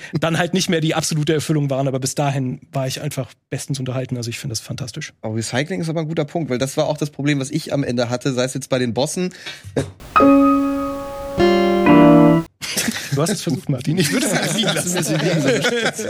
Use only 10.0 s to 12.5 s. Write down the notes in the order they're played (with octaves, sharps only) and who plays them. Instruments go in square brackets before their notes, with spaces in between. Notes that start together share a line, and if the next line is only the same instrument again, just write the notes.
[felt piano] C#4 D#6
[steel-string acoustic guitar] G3 F4
[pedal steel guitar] E3 B4 [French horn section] A#3 D4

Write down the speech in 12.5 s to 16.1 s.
Du hast es versucht, Martin. Ich würde es halt liegen lassen.